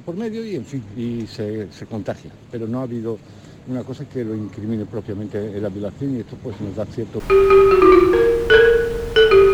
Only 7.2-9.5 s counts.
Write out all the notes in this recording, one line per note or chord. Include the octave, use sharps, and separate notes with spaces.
G4
G4
F#4
E4
F4
A#4
A4
A#4
A4
G4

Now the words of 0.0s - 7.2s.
por medio y en fin, y se, contagia, pero no ha habido una cosa que lo incrimine propiamente en la violación y esto pues nos da cierto